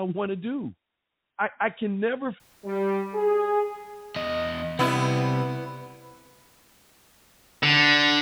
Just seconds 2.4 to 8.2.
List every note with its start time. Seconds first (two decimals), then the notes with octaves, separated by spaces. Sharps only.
2.64 G3
3.13 G#4
4.16 E2 D#5
4.79 C3 G3 B3 E4
7.63 D3